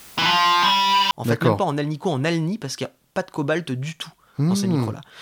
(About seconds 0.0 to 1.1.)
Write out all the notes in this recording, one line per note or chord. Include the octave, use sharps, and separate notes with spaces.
E3
F3
G3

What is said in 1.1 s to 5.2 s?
En fait, même pas en Alnico, en Alni, parce qu'il n'y a pas de cobalt du tout dans ces hmm, micros-là.